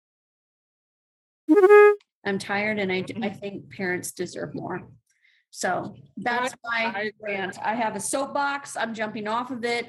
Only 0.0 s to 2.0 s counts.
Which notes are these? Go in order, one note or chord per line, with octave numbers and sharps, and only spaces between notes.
D#4
G#4
F#4
G#4